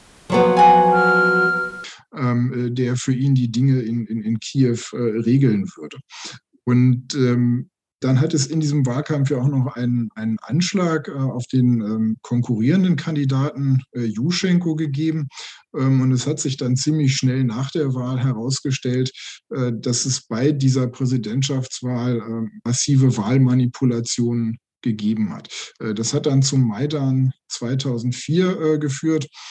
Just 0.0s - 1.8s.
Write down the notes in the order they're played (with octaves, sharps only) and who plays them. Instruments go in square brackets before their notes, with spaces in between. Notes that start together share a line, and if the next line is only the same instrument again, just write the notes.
[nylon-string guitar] F3 F#3 B3
[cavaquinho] F#5 G#5
[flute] F6